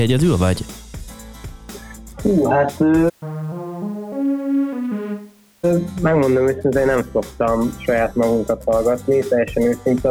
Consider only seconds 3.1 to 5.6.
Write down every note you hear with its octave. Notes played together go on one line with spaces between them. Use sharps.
D#3
F3
G#3
C#4
B3
G#3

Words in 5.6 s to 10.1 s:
megmondom őszintén, én nem szoktam saját magunkat hallgatni, teljesen őszinte